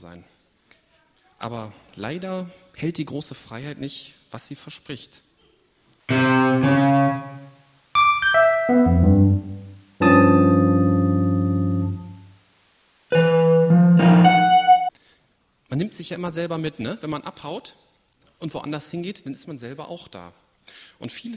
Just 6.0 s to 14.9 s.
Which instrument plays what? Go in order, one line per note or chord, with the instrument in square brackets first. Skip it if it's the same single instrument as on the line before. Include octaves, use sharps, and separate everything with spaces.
[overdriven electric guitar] C3
C#3
[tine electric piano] D6
G6
E5
B3
F2
G2
G2 F3 C#4 A5 D#6
[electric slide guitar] E3 B4
F3
F3 D#4 A#4
F#5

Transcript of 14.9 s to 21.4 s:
Man nimmt sich ja immer selber mit, ne? Wenn man abhaut und woanders hingeht, dann ist man selber auch da. Und viele